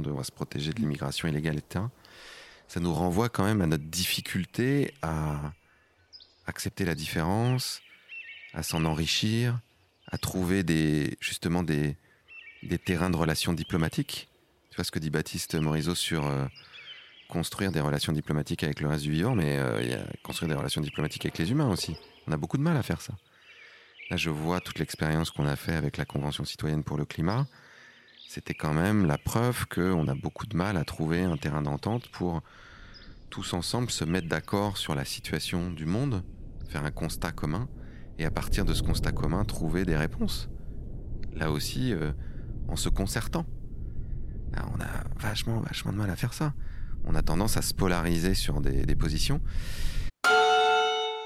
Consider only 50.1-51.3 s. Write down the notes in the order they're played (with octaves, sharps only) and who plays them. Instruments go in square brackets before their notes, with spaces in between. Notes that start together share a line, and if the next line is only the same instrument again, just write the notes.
[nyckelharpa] A4 F#5 [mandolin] F6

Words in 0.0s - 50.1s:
de on va se protéger de l'immigration illégale, etc. Ça nous renvoie quand même à notre difficulté à accepter la différence, à s'en enrichir, à trouver des justement des, terrains de relations diplomatiques. Tu vois ce que dit Baptiste Morisot sur euh, construire des relations diplomatiques avec le reste du vivant, mais euh, construire des relations diplomatiques avec les humains aussi. On a beaucoup de mal à faire ça. Là, je vois toute l'expérience qu'on a fait avec la Convention citoyenne pour le climat. c'était quand même la preuve qu'on a beaucoup de mal à trouver un terrain d'entente pour tous ensemble se mettre d'accord sur la situation du monde, faire un constat commun, et à partir de ce constat commun, trouver des réponses. Là aussi, euh, en se concertant. Ah, on a vachement, vachement de mal à faire ça. On a tendance à se polariser sur des, positions.